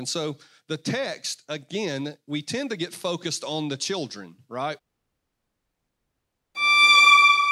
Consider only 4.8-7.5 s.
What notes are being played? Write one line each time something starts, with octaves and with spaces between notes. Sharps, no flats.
D6